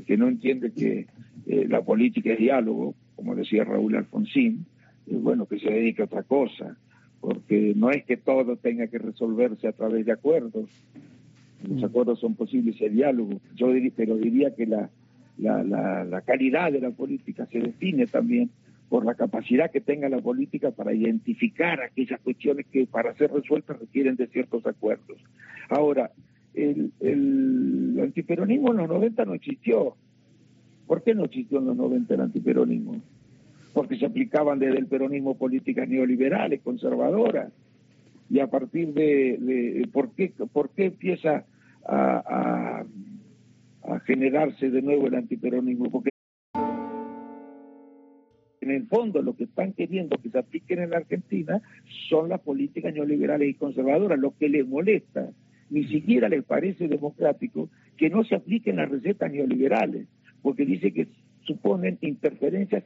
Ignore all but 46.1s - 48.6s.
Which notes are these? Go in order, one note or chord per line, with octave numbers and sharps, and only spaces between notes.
A#3 C#4 D4 A4 A5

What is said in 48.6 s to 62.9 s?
en el fondo lo que están queriendo que se apliquen en la Argentina son las políticas neoliberales y conservadoras, lo que les molesta. Ni siquiera les parece democrático que no se apliquen las recetas neoliberales, porque dice que suponen interferencias